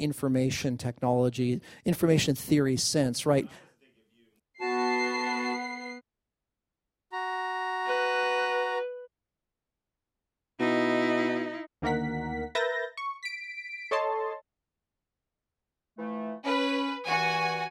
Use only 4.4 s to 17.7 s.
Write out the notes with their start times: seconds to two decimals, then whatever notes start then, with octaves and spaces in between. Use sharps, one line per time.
4.61 B3 F#4 A5 C7
7.12 F#4 A#5
7.87 B4
10.60 B2 D#4 E4
11.82 D2 D#3 A#3 A#4 F#5 B6
12.55 A#4 B4 E5 G6 A6 A#6
12.97 C#6
13.23 B6 D7
13.91 A4 C#5 D#5 A5 C6
15.98 E3 F3 A3
16.45 C#4 B4
17.08 G2 A#2 E3 F#4 G#5